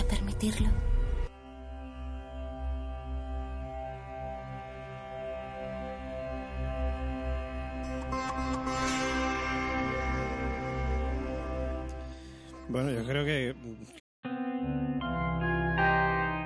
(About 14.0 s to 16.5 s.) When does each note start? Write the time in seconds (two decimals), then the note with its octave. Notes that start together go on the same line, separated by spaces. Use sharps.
14.25 B3 C4
14.59 D2 D3
15.01 C2 E3 F5 C6
15.41 F4 G#5
15.78 G4 C5 D#5 A#5
16.09 D#4